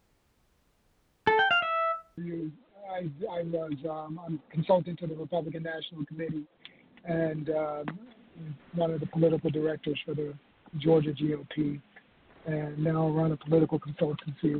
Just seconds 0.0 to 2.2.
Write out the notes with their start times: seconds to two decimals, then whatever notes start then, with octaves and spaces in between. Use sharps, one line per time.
1.27 A4
1.39 G5
1.51 F5
1.62 E5